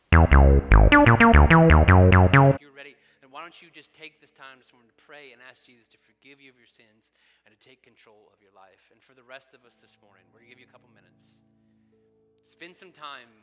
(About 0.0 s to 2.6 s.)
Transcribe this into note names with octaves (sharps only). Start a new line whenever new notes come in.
E2
C#2
G#1
D4
A#2
A#3
D2
E3
D#2
F#2
F#2
C#3